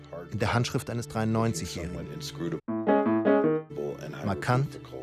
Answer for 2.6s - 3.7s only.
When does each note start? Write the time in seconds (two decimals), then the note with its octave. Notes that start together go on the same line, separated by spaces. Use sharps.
2.68 A2
2.87 G#3 C#4 G#4
3.05 A2
3.25 G#3 C#4 G#4
3.44 D#3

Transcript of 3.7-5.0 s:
Markant,